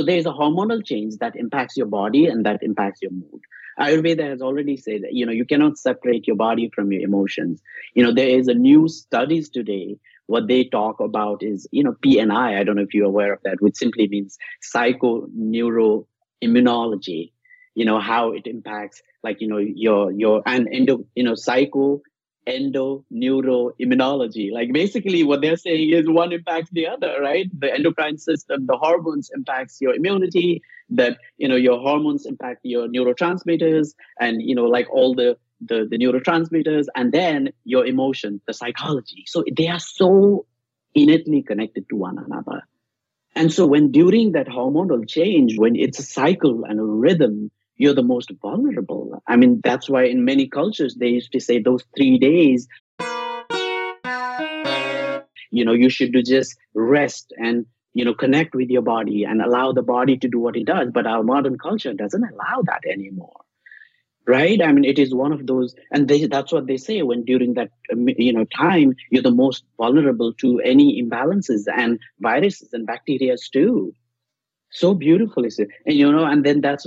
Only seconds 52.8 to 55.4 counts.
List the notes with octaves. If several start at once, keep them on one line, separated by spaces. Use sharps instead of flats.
A#3 B4
F#4 A#4
B3
D#4
C3 C#4 D#4